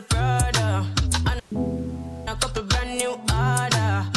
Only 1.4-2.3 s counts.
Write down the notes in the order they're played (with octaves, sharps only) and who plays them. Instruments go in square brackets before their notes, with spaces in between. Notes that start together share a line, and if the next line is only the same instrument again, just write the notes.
[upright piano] E2 C3 G#3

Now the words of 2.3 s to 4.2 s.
a couple brand new order.